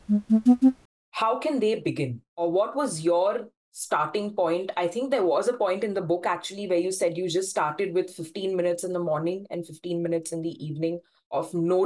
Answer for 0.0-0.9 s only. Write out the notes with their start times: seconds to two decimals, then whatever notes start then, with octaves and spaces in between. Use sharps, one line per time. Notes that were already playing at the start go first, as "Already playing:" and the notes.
0.09 G#3
0.30 A3
0.46 B3
0.62 C4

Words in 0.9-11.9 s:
how can they begin? Or what was your starting point? I think there was a point in the book actually where you said you just started with 15 minutes in the morning and 15 minutes in the evening of no